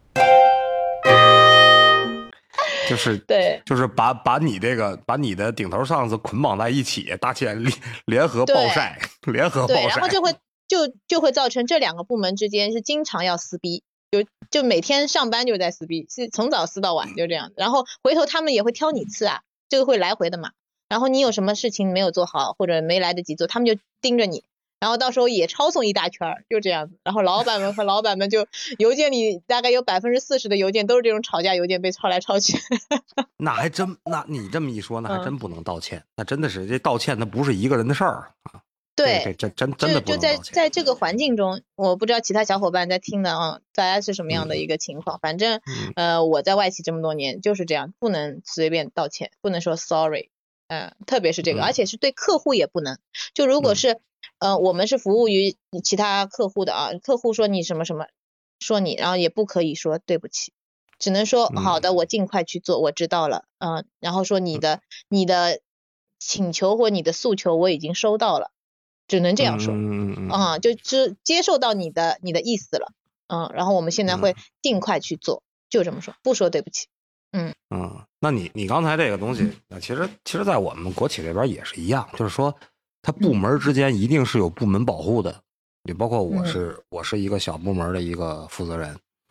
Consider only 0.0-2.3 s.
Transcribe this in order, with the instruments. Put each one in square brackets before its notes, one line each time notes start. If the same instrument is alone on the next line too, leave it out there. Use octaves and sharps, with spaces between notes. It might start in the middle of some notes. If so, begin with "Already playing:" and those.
[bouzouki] C5 F5 G5
[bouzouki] A#2 G4 C5 [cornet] D#5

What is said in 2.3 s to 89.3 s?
就是对就是把把你这个把你的顶头上司捆绑在一起，大家联联合暴晒，联合暴，晒，然后就会就就会造成这两个部门之间是经常要撕逼，就就每天上班就在撕逼，是从早撕到晚，就这样。然后回头他们也会挑你刺啊，这个会来回的嘛。然后你有什么事情没有做好或者没来得及做，他们就盯着你，然后到时候也抄送一大圈儿，就这样子。然后老板们和老板们就邮件里大概有百分之四十的邮件都是这种吵架邮件被抄来抄去。那还真，那你这么一说，那还嗯真不能道歉，那真的是这道歉，那不是一个人的事儿啊。对，这这真真的不就就在。在这个环境中，我不知道其他小伙伴在听的啊，大家是什么样的一个情况。反正嗯呃，我在外企这么多年就是这样，不能随便道歉，不能说 sorry，嗯、特别是这个，嗯而且是对客户也不能。就如果嗯是呃，我们是服务于其他客户的啊，客户说你什么什么，说你，然后也不可以说对不起。只能说嗯好的，我尽快去做，我知道了，嗯、然后说你的你的请求或你的诉求我已经收到了，只能这样说。嗯嗯嗯就只接受到你的你的意思了，嗯，然后我们现在会尽快去做，就这么说，不说对不起。嗯。嗯，那你你刚才这个东西，那其实其实，在我们国企这边也是一样，就是说，它部门之间一定是有部门保护的，也包括我嗯。是我是一个小部门的一个负责人，